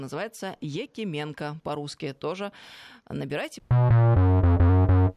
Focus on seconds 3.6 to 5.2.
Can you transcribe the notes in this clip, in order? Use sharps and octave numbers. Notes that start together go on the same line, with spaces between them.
B2
A#2
F#2
F2
F2
F#2
F#2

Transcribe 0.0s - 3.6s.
называется «Якименко» по-русски. Тоже набирайте,